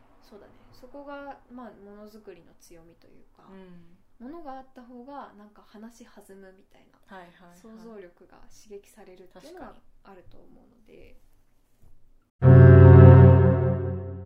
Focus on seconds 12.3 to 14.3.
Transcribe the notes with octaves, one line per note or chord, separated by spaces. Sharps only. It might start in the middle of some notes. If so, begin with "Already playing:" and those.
F#2 C3